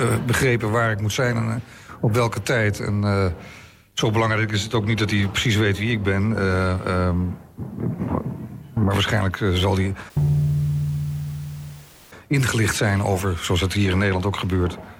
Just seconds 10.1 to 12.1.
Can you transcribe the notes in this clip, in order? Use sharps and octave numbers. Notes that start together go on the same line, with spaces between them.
F1 D2 D3